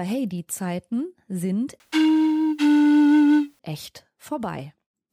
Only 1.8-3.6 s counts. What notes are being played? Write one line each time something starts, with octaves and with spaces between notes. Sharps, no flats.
D#4
D4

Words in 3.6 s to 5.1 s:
echt vorbei.